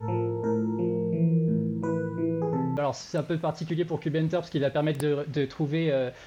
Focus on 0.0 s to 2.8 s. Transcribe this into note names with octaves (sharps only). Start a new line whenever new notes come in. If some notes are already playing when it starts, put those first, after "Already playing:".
Already playing: A2 A4 A#4
F3
A2 A#4
F3
E3
A2
E3 B4
E3
G#4
C3 A4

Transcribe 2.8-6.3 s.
Alors, c'est un peu particulier pour KubeHunter parce qu'il va permettre de, trouver euh,